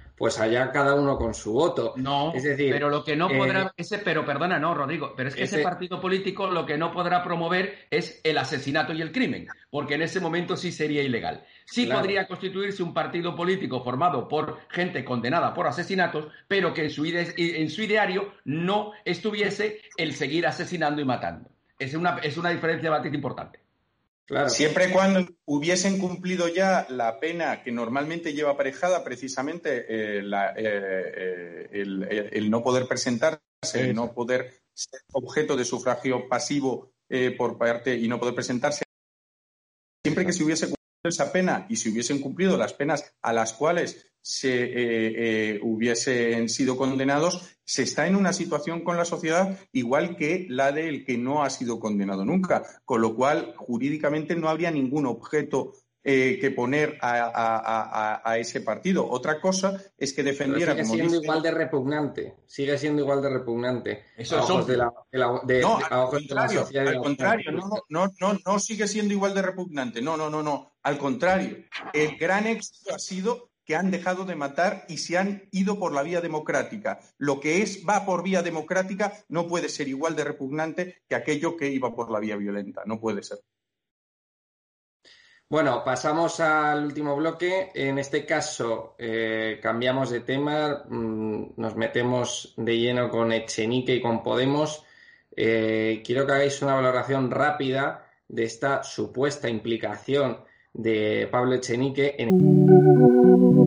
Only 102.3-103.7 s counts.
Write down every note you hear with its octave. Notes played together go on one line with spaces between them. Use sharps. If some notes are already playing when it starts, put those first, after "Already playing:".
Already playing: F#3
D3
F#4
B3
F#3
D3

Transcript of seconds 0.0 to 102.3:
pues allá cada uno con su voto. No, es decir, pero lo que no podrá, eh, ese, pero perdona, no, Rodrigo, pero es que ese, partido político lo que no podrá promover es el asesinato y el crimen, porque en ese momento sí sería ilegal. Sí podría constituirse un partido político formado por gente condenada por asesinatos, pero que en su, en su ideario no estuviese el seguir asesinando y matando. Es una, es una diferencia bastante importante. Siempre y cuando hubiesen cumplido ya la pena que normalmente lleva aparejada precisamente eh, eh, eh, el, no poder presentarse, el no poder ser objeto de sufragio pasivo por parte y no poder presentarse, siempre que se hubiese esa pena y si hubiesen cumplido las penas a las cuales se eh, eh, hubiesen sido condenados, se está en una situación con la sociedad igual que la del que no ha sido condenado nunca, con lo cual jurídicamente no habría ningún objeto eh, que poner a, ese partido. Otra cosa es que defendiera. sigue siendo igual de repugnante. Sigue siendo igual de repugnante. Eso es de la, no, al contrario, al contrario no, no, no, no sigue siendo igual de repugnante. No, no, no, no. Al contrario, el gran éxito ha sido que han dejado de matar y se han ido por la vía democrática. Lo que es va por vía democrática no puede ser igual de repugnante que aquello que iba por la vía violenta. No puede ser. Bueno, pasamos al último bloque. En este caso, eh, cambiamos de tema, mm, nos metemos de lleno con Echenique y con Podemos. Eh, quiero que hagáis una valoración rápida de esta supuesta implicación de Pablo Echenique en